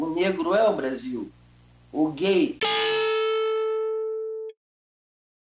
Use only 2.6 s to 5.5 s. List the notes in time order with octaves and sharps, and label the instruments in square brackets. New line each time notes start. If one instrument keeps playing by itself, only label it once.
[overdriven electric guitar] A4 G#5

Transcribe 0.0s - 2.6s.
o negro é o Brasil, o gay